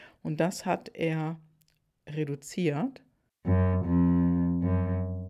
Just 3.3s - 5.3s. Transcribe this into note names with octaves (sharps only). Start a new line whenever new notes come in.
F#2
F2
F#2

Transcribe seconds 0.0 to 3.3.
Und das hat er reduziert,